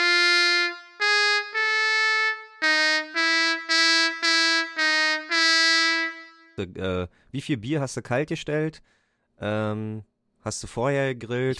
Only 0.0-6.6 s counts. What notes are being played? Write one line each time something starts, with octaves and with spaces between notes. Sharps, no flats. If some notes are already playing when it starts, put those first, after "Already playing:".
Already playing: F4
G#4
A4
D#4
E4
E4
E4
D#4
E4